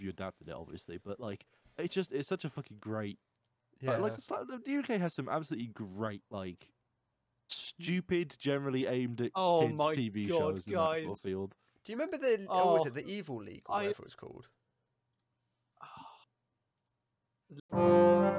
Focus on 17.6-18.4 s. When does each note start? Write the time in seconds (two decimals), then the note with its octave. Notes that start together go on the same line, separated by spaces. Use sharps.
17.72 G2 D3 F3 G3 D4
18.19 G3